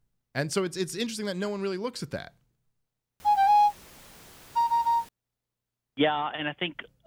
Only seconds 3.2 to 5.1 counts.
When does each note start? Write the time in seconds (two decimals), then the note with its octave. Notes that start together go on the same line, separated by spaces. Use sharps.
3.25 G#5
3.36 G5
3.47 G#5
4.56 A#5
4.70 A#5
4.85 A#5